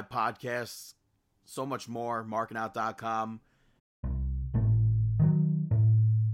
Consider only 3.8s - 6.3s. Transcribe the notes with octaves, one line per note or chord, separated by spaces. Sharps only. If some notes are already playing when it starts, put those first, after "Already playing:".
C2
G#1 A2 A3
D#3 F3 F#3
A2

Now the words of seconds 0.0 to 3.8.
podcasts so much more markingout.com